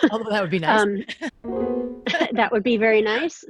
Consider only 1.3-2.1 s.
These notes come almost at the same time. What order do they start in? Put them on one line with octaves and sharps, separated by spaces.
A#3 F#4 C5 G#4 B3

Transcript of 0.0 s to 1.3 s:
Although that would be nice. um,